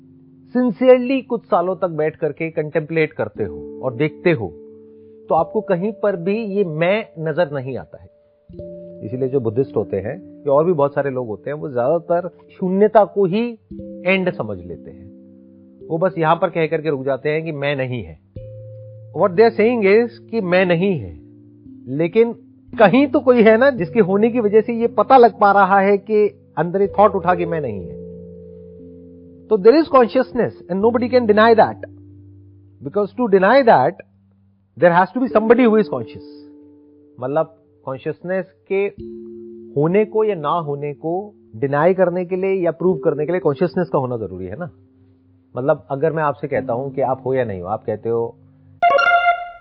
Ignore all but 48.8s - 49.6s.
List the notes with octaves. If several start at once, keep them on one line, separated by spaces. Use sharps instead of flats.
F5
C#5
F6
F5